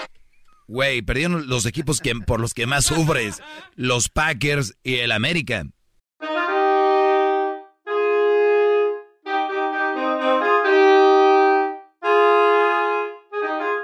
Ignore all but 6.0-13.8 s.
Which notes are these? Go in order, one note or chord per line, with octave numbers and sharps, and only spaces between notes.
D#4
F4
D#4 G4
F4 G#4
D#4 G4
D#4 G4
D#4 G4
C4 D#4
C4 D#4
F4 G#4
D#4 G4
F4 G#4
G#4
D#4 G4
F4 G#4